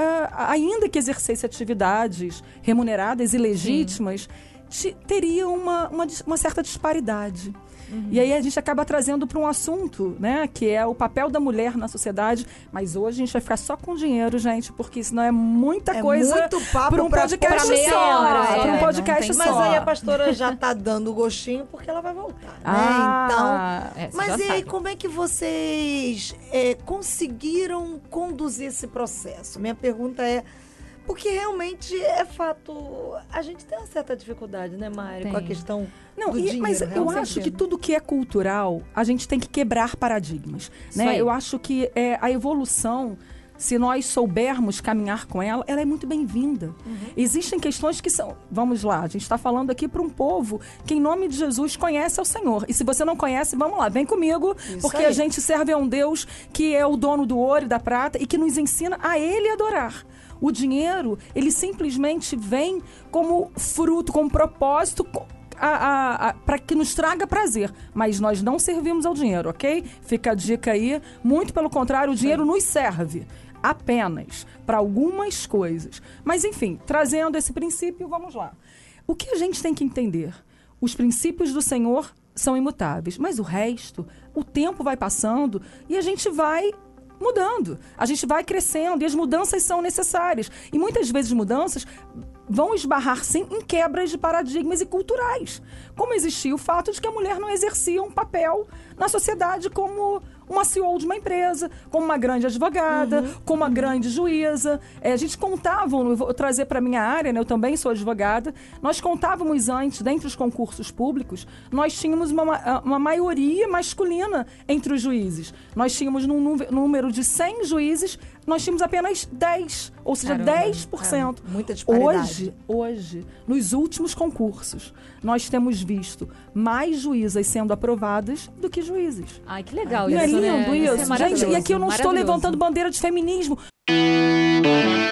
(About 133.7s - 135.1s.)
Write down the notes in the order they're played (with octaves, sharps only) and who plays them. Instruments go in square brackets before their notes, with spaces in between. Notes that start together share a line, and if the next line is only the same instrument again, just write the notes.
[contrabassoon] E3 [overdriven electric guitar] B3
[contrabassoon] D3 [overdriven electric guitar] B3
[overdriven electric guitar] A3
[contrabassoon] A2 [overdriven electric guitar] F#3
[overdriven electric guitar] A3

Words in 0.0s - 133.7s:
ah, ainda que exercesse atividades remuneradas e legítimas, ti- teria uma, uma, uma certa disparidade. Uhum. E aí a gente acaba trazendo para um assunto, né, que é o papel da mulher na sociedade. Mas hoje a gente vai ficar só com dinheiro, gente, porque senão é muita É coisa muito papo para um pra podcast meia só. hora, Para é, um não podcast só. Mas aí a pastora já tá dando gostinho porque ela vai voltar, né? Ah, então, é, mas e aí, sabe. como é que vocês é, conseguiram conduzir esse processo? Minha pergunta é. Porque realmente é fato. A gente tem uma certa dificuldade, né, Mário, com a questão Não, do e- dinheiro. mas eu acho que tudo que é cultural, a gente tem que quebrar paradigmas. Isso Né? aí. Eu acho que é, a evolução, se nós soubermos caminhar com ela, ela é muito bem-vinda. Uhum. Existem questões que são. Vamos lá, a gente está falando aqui para um povo que, em nome de Jesus, conhece ao Senhor. E se você não conhece, vamos lá, vem comigo, Isso porque aí. a gente serve a um Deus que é o dono do ouro e da prata e que nos ensina a Ele adorar. O dinheiro, ele simplesmente vem como fruto, como propósito, para que nos traga prazer. Mas nós não servimos ao dinheiro, ok? Fica a dica aí. Muito pelo contrário, o dinheiro nos serve apenas para algumas coisas. Mas enfim, trazendo esse princípio, vamos lá. O que a gente tem que entender? Os princípios do Senhor são imutáveis, mas o resto, o tempo vai passando e a gente vai mudando. A gente vai crescendo e as mudanças são necessárias. E muitas vezes mudanças vão esbarrar sim em quebras de paradigmas e culturais. Como existia o fato de que a mulher não exercia um papel na sociedade como uma CEO de uma empresa, como uma grande advogada, como uma grande juíza. É, a gente contava, vou trazer para minha área, né, eu também sou advogada, nós contávamos antes, dentre os concursos públicos, nós tínhamos uma, ma- uma maioria masculina entre os juízes. Nós tínhamos num número- número de 100 juízes, nós tínhamos apenas 10, ou seja, Caramba. 10%. É, muita disparidade. Hoje, hoje, nos últimos concursos, nós temos visto mais juízas sendo aprovadas do que juízes. Ai, que legal Não é isso, lindo né? isso? é Gente, e aqui eu não estou levantando bandeira de feminismo.